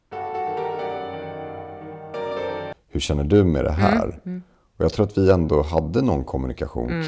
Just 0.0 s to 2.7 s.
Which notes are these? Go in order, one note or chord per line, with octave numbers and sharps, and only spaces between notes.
G2 F#4 A4
F#4 A4
D#3
G4 A#4
F#2 D5 F#5
D#3
G2
D#3
F#2 A#4 D5
D5
A4 C5
D#3